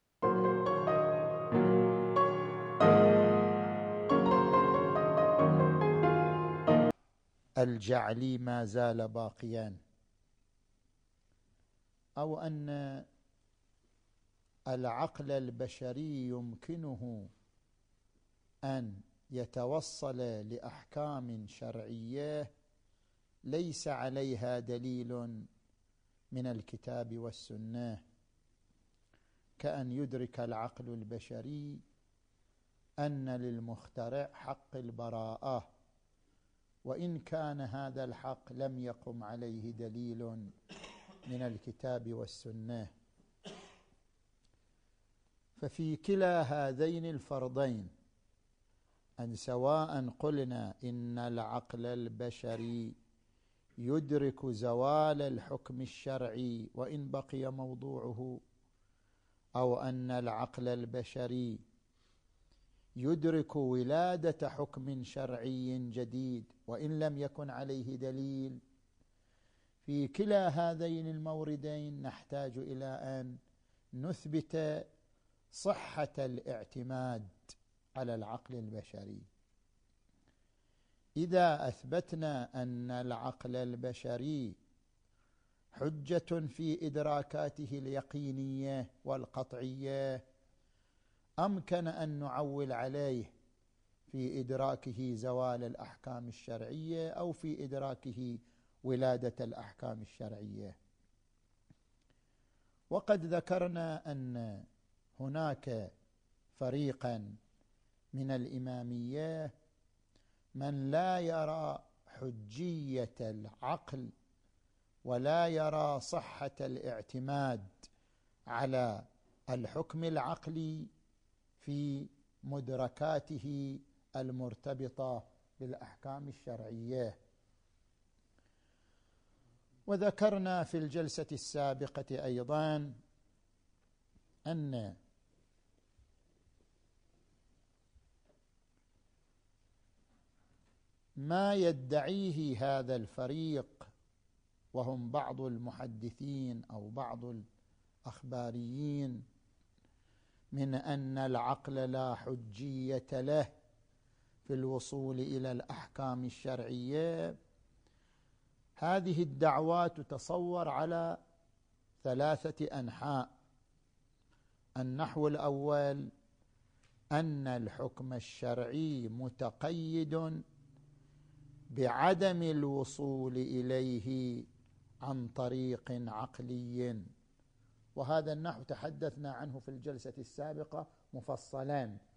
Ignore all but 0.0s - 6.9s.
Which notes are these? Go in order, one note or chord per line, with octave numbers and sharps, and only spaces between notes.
A#2 F#3 A#3 C5 C6
C5 C6
C#5 C#6
D#5 D#6
A#2 F#3 A#3
C#5 C#6
G#2 F3 A#3 D#5 D#6
F#2 C#3 F#3 A#3 C#5 C#6
A#5
C5 C6
C5 C6
C#5 C#6
D#5 D#6
D#5 D#6
F#2 D#3 F#3 A#3 C#5 C#6
C5 C6
G#4 G#5
F4 F5
A#2 F3 A#3 D#4 D#5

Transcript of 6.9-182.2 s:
الجعلي ما زال باقيا أو أن العقل البشري يمكنه أن يتوصل لأحكام شرعية ليس عليها دليل من الكتاب والسنة كأن يدرك العقل البشري أن للمخترع حق البراءة وإن كان هذا الحق لم يقم عليه دليل من الكتاب والسنة. ففي كلا هذين الفرضين أن سواء قلنا إن العقل البشري يدرك زوال الحكم الشرعي وإن بقي موضوعه أو أن العقل البشري يدرك ولادة حكم شرعي جديد وإن لم يكن عليه دليل. في كلا هذين الموردين نحتاج إلى أن نثبت صحة الاعتماد على العقل البشري. إذا أثبتنا أن العقل البشري حجة في إدراكاته اليقينية والقطعية أمكن أن نعول عليه في إدراكه زوال الأحكام الشرعية أو في إدراكه ولادة الأحكام الشرعية. وقد ذكرنا أن هناك فريقا من الإمامية من لا يرى حجية العقل ولا يرى صحة الاعتماد على الحكم العقلي في مدركاته المرتبطة بالأحكام الشرعية. وذكرنا في الجلسة السابقة أيضا أن ما يدعيه هذا الفريق وهم بعض المحدثين أو بعض الأخباريين من أن العقل لا حجية له في الوصول إلى الأحكام الشرعية. هذه الدعوات تتصور على ثلاثة أنحاء. النحو الأول أن الحكم الشرعي متقيد بعدم الوصول إليه عن طريق عقلي. وهذا النحو تحدثنا عنه في الجلسة السابقة مفصلا